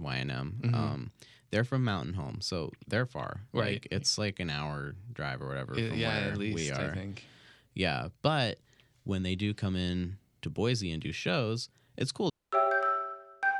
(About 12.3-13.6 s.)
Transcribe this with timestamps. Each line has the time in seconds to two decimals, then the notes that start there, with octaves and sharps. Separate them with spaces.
12.52 G4 C#5 E5 G5 E6
12.71 G6
12.83 E6
13.43 G5 G6